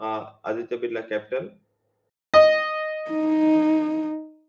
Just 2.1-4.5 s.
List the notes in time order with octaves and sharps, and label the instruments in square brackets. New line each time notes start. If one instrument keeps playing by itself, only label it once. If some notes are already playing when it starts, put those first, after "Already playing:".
[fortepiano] D#5
[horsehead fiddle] D#4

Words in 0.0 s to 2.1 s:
Aditya Birla Capital